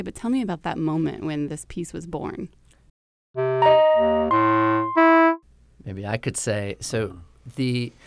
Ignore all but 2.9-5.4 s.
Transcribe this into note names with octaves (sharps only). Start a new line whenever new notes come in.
C3
D#5 A#5
D#2
A2 C6
E4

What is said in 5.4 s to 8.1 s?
Maybe I could say so. The